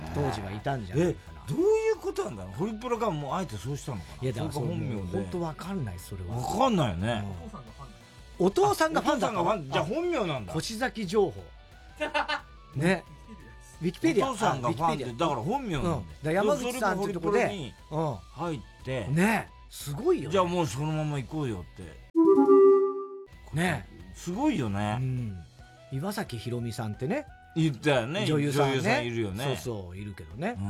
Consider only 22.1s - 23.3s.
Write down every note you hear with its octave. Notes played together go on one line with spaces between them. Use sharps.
E4
G4
C#4
G4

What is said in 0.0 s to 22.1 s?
当時はいたんじゃないえ、どういうことなんだろう？ホリプロがもうあえてそうしたのかな？いや、だから本名で。本当わかんない、それは。わかんないよね。お父さんがファンだお父さんがファンじゃあ本名なんだ星崎情報。ね。ウィキペディア。お父さんがファンで、だから本名なん山口さんっていうところで。入って。ねすごいよ、じゃあもうそのまま行こうよって。